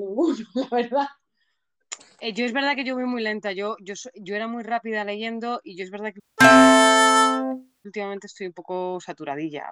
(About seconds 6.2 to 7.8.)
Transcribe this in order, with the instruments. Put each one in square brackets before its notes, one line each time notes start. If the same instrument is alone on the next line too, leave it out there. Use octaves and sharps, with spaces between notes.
[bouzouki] C4 E5 [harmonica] A4